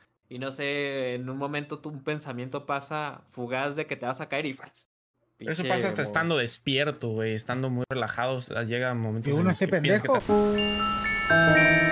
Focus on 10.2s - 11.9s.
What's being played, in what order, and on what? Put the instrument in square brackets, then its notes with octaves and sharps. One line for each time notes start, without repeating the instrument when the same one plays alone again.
[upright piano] G#3 G#4 [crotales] E6
[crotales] A6 C#7 F7
E6
A6 C#7
[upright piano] E3 E4 [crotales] G6
[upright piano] D#3 D#4
[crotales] A#6 D7
[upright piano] E3 E4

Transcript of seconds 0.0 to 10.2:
y no sé, en un momento tu un pensamiento pasa fugaz de que te vas a caer y eso pasa hasta estando despierto, güey, estando muy relajado, llega momentos que uno se pendejo,